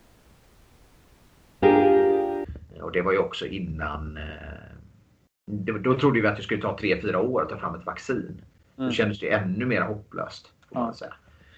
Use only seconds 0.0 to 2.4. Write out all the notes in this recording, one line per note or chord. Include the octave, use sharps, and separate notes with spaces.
D4 F4 G4 G#4 A#4